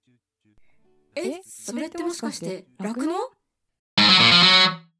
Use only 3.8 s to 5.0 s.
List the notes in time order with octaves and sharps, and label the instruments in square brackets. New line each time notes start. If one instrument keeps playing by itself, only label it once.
[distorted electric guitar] G#2
F#3
A#2
F3
F#3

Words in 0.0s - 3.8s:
ええ？それってもしかしてそれってもしかして酪農